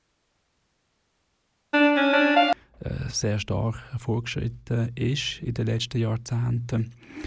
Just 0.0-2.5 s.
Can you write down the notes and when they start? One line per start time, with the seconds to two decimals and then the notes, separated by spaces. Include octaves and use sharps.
1.74 D4
1.97 C#4
2.13 D4
2.36 F5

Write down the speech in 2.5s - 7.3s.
äh, sehr stark fortgeschritten ist in den letzten Jahrzehnten.